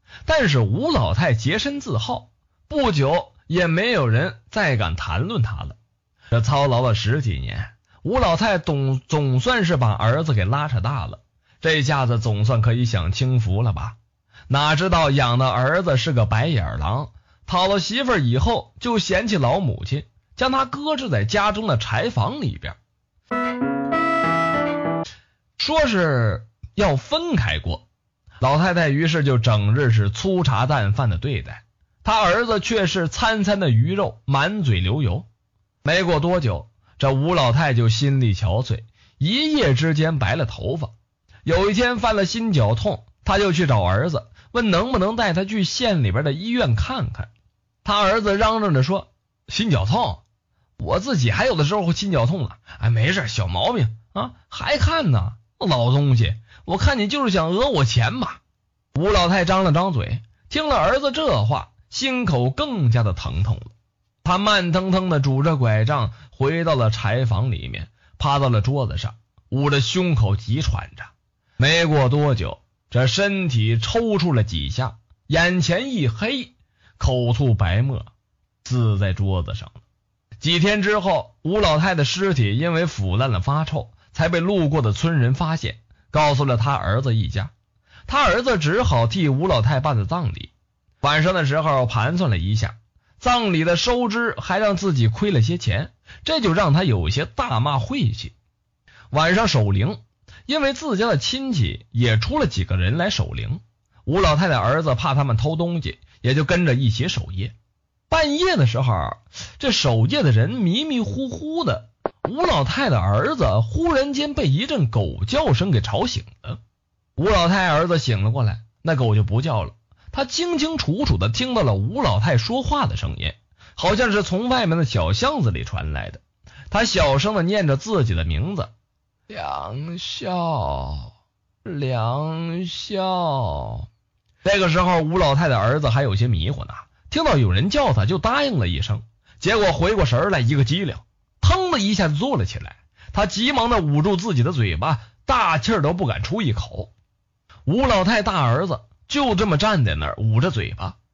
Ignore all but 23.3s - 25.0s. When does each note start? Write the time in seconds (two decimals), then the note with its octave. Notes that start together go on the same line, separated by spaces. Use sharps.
23.31 B3 E5
23.61 C#3
23.92 E4 E5
24.24 E3
24.54 D4
24.85 E3